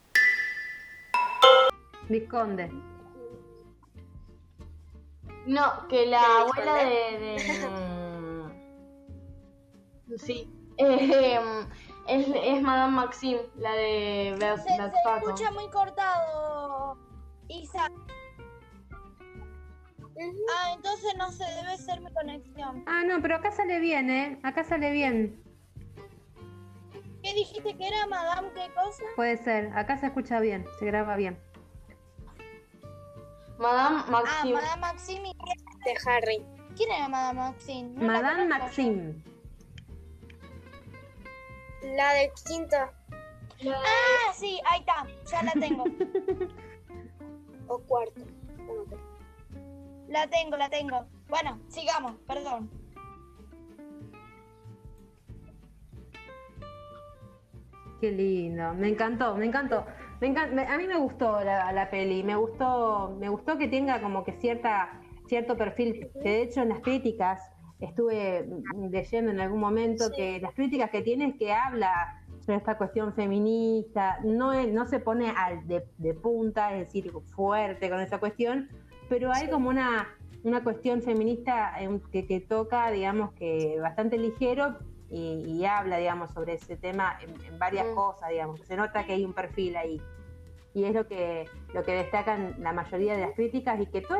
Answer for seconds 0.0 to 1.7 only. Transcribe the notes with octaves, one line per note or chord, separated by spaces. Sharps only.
A6 B6
B5
B4 C5 G5 C6 E6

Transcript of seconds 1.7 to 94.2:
Visconde. no, que la ¿De abuela de. de mm, sí. Eh, es, es Madame Maxime, la de Bert Se, se escucha muy cortado, Isa. Ah, entonces no sé, debe ser mi conexión. Ah, no, pero acá sale bien, ¿eh? Acá sale bien. ¿Qué dijiste que era, madame? ¿Qué cosa? Puede ser. Acá se escucha bien, se graba bien. Madame Ah, Maxime. Madame Maxime. ¿y De Harry. ¿Quién era Madame? No la Madame Maxime. La del quinto. Ah, sí, ahí está. Ya la tengo. O cuarto. la tengo, la tengo. Bueno, sigamos, perdón. Qué lindo, me encantó, me encantó. Me encan- me- a mí me gustó la, la peli, me gustó, me gustó que tenga como que cierta, cierto perfil, que de hecho en las críticas estuve leyendo en algún momento que las críticas que tiene es que habla sobre esta cuestión feminista, no, es- no se pone al de, de punta, es decir, fuerte con esa cuestión, pero hay como una, una cuestión feminista eh, que, que toca, digamos, que bastante ligero y, y habla, digamos, sobre ese tema en, en varias Mm. cosas, digamos. Se nota que hay un perfil ahí. Y es lo que, lo que destacan la mayoría de las críticas y que todas